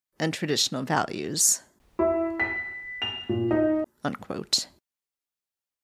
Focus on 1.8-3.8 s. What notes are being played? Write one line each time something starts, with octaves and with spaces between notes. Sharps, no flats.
E4
B6
F7
A#2
D#4